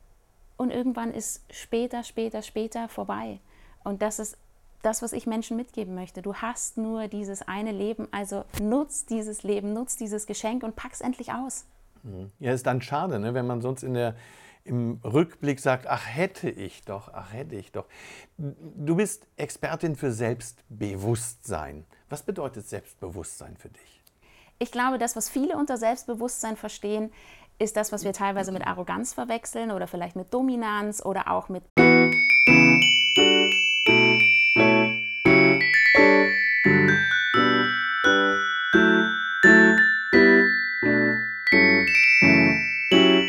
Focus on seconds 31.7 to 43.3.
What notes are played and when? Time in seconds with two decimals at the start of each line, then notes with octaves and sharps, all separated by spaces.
31.77 E3 B3 F#4 B4 C#7
32.12 C#7
32.30 D7
32.47 C#3 E3 B3 E7
32.82 F#7
33.16 G3 D4 F#4 A4 F#7
33.52 E7
33.86 B2 A3 E4 A4 D7
34.20 D7
34.56 B2 A3 E4 A4 C#5
35.25 C#3 F#3 C#4 E4 G4 C#7
35.61 B6
35.74 A6
35.86 B6
35.95 G3 D4 A4 C#5
36.64 G2 D3 F#3 A6
36.88 G6
37.11 F#6
37.34 B2 G3 B3 D4 E6
38.04 G3 D4 G4 B4 F#6
38.73 F#3 A3 E4 G6
39.43 F#3 A3 E4 A6
39.78 A6
40.13 G3 B3 E4 B6
40.82 B2 A3 D4
41.47 B6
41.52 G2 F#3 C#4 E4 A4 C#7
41.88 E7
41.95 D7
42.04 E7
42.22 F#2 C#3 E3 A3 C#4
42.91 F#3 C#4 E4 G4 F#7